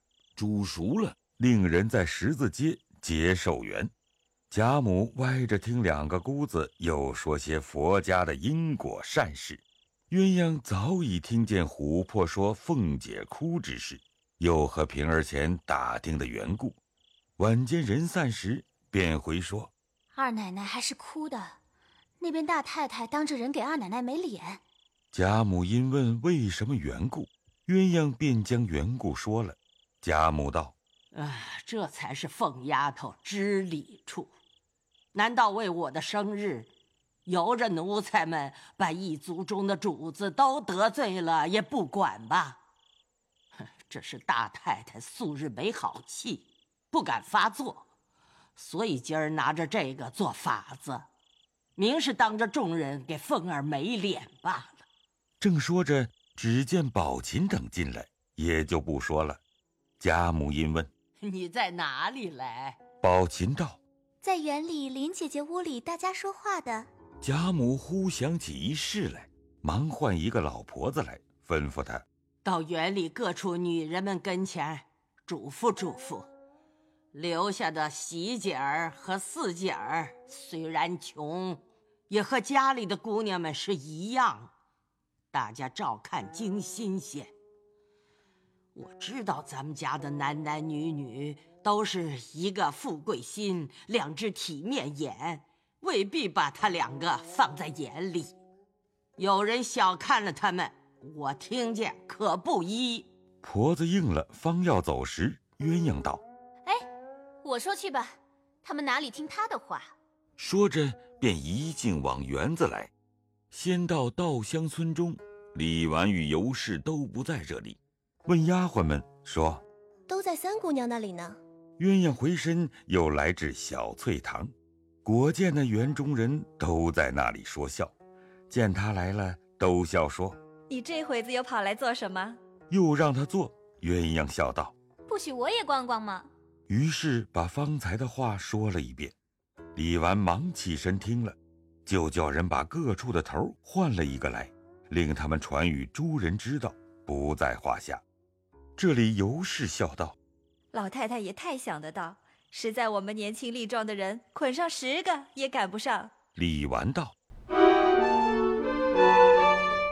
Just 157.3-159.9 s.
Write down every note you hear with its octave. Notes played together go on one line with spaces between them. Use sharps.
E4 F#4 G4 D#5 F#5
A#3 A5
F#4 A4
D4 C5
F#3 B4 A5
D5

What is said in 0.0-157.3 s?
煮熟了，令人在十字街结寿缘。贾母歪着听两个姑子又说些佛家的因果善事。鸳鸯早已听见琥珀说凤姐哭之事，又和平儿前打听的缘故。晚间人散时，便回说：“二奶奶还是哭的，那边大太太当着人给二奶奶没脸。贾母因问为什么缘故，鸳鸯便将缘故说了。贾母道：“啊，这才是凤丫头知礼处。难道为我的生日，由着奴才们把一族中的主子都得罪了也不管吧？哼， 这是大太太素日没好气，不敢发作，所以今儿拿着这个做法子，明是当着众人给凤儿没脸罢了。”正说着，只见宝琴等进来，也就不说了。贾母因问：“你在哪里来？”宝琴道：“在园里林姐姐屋里，大家说话的。”贾母忽想起一事来，忙唤一个老婆子来，吩咐她到园里各处女人们跟前嘱咐嘱咐。留下的喜姐儿和四姐儿虽然穷，也和家里的姑娘们是一样。大家照看精新鲜。我知道咱们家的男男女女都是一个富贵心，两只体面眼，未必把他两个放在眼里。有人小看了他们，我听见可不依。婆子应了，方要走时，鸳鸯道：“哎，我说去吧，他们哪里听他的话？”说着，便一径往园子来。先到稻香村中，李纨与尤氏都不在这里，问丫鬟们说：“都在三姑娘那里呢。”鸳鸯回身又来至小翠堂，果见那园中人都在那里说笑，见他来了，都笑说：“你这会子又跑来做什么？”又让他坐。鸳鸯笑道：“不许我也逛逛吗？”于是把方才的话说了一遍。李纨忙起身听了。就叫人把各处的头换了一个来，令他们传与诸人知道，不在话下。这里尤氏笑道：“老太太也太想得到，实在我们年轻力壮的人，捆上十个也赶不上。”李纨道